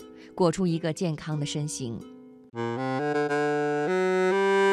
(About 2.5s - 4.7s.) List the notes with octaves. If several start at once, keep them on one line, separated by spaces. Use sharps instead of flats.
A#2
C3
D3
D3
D3
F#3
G3